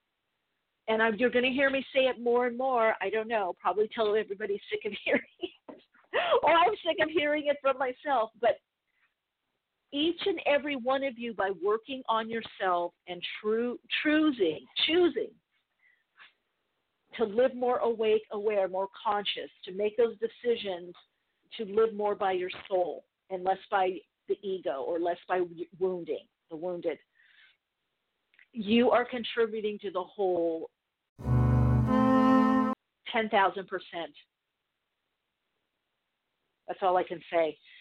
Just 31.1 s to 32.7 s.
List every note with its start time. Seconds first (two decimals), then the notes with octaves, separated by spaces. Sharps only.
31.22 D2 B2
31.87 A3 C4